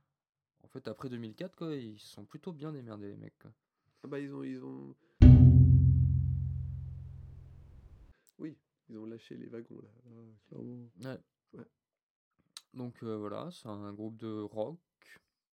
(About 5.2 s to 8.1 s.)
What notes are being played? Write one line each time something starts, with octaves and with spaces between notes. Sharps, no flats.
C2 F2 B2 B3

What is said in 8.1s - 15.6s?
Oui, ils ont lâché les wagons, là. Là, clairement. Ouais. Ouais. Donc euh, voilà, c'est un groupe de rock.